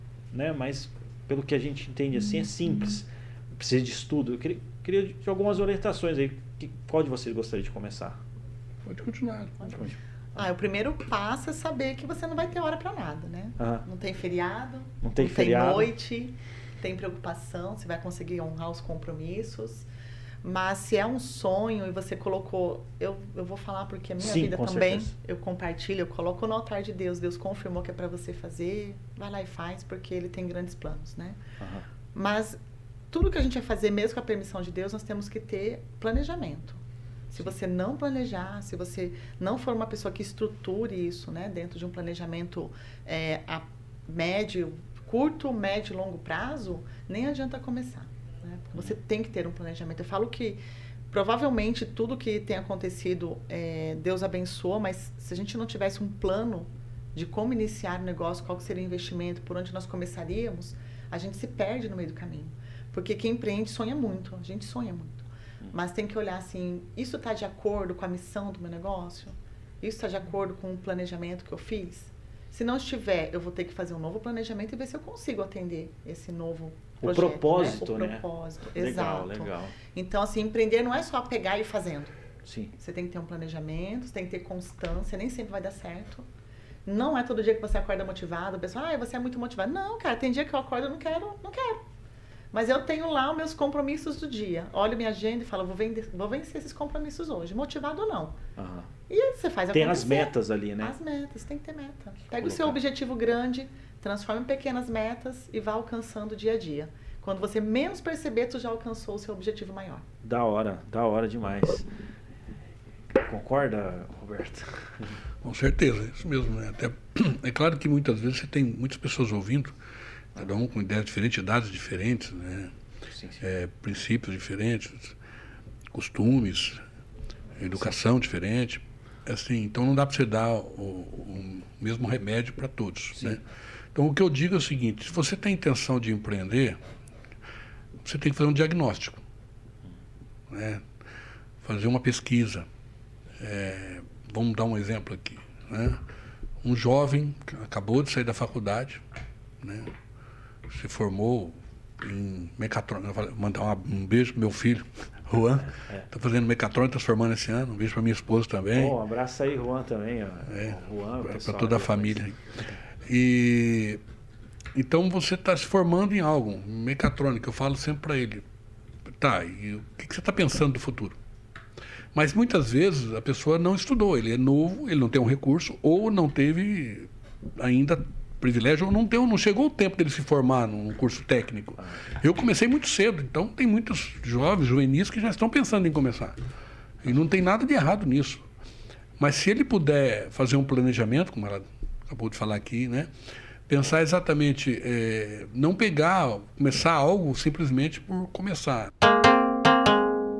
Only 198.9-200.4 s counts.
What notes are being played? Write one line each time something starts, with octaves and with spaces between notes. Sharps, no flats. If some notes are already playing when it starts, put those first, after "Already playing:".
G#3 A#3
A#3 C4
A#3 C4
G#3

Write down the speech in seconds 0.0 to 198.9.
né? mas pelo que a gente entende assim, é simples. Precisa de estudo. Eu queria, queria de algumas orientações aí. Que, qual de vocês gostaria de começar? Pode continuar. Pode continuar. Ah, o primeiro passo é saber que você não vai ter hora para nada, né? Ah. Não tem feriado, não tem, não feriado. tem noite, tem preocupação, você vai conseguir honrar os compromissos. Mas se é um sonho e você colocou, eu, eu vou falar porque a minha Sim, vida também, certeza. eu compartilho, eu coloco no altar de Deus, Deus confirmou que é para você fazer, vai lá e faz, porque ele tem grandes planos, né? Uhum. Mas tudo que a gente vai fazer, mesmo com a permissão de Deus, nós temos que ter planejamento. Se você não planejar, se você não for uma pessoa que estruture isso, né, dentro de um planejamento é, a médio, curto, médio e longo prazo, nem adianta começar. Né? Você tem que ter um planejamento. Eu falo que provavelmente tudo que tem acontecido, é, Deus abençoa, mas se a gente não tivesse um plano de como iniciar o negócio, qual seria o investimento, por onde nós começaríamos, a gente se perde no meio do caminho. Porque quem empreende sonha muito, a gente sonha muito. Mas tem que olhar assim, isso está de acordo com a missão do meu negócio? Isso está de acordo com o planejamento que eu fiz? Se não estiver, eu vou ter que fazer um novo planejamento e ver se eu consigo atender esse novo projeto. O propósito, né? O propósito, né? exato. Legal, legal. Então, assim, empreender não é só pegar e ir fazendo. Sim. Você tem que ter um planejamento, você tem que ter constância, nem sempre vai dar certo. Não é todo dia que você acorda motivado, o pessoal, ah, você é muito motivado. Não, cara, tem dia que eu acordo e não quero, não quero. Mas eu tenho lá os meus compromissos do dia. Olho minha agenda e falo, vou, vender, vou vencer esses compromissos hoje, motivado ou não. Uhum. E você faz Tem as metas ali, né? As metas, tem que ter meta. Pega Colocar. o seu objetivo grande, transforma em pequenas metas e vá alcançando dia a dia. Quando você menos perceber, tu já alcançou o seu objetivo maior. Da hora, da hora demais. Concorda, Roberto? Com certeza, isso mesmo. Né? Até, é claro que muitas vezes você tem muitas pessoas ouvindo cada um com ideias diferentes, idades diferentes, né? Sim, sim. É, princípios diferentes, costumes, educação diferente. Assim, então não dá para você dar o, o, mesmo remédio para todos. Né? Então o que eu digo é o seguinte: se você tem intenção de empreender, você tem que fazer um diagnóstico, né? fazer uma pesquisa. É, vamos dar um exemplo aqui. Né? Um jovem que acabou de sair da faculdade, né? Se formou em mecatrônica. Mandar um beijo pro meu filho, Juan. Está é. Tá fazendo mecatrônica, transformando esse ano. Um beijo para minha esposa também. Bom, um abraço aí, Juan, também. Ó. É, para toda a família. E então você está se formando em algo, mecatrônica. Eu falo sempre para ele, tá, e o que, que você está pensando do futuro? Mas muitas vezes a pessoa não estudou, ele é novo, ele não tem um recurso, ou não teve ainda privilégio, não, deu, não chegou o tempo dele se formar num curso técnico. Eu comecei muito cedo, então tem muitos jovens, juvenis, que já estão pensando em começar. E não tem nada de errado nisso. Mas se ele puder fazer um planejamento, como ela acabou de falar aqui, né? Pensar exatamente, é, não pegar, começar algo simplesmente por começar.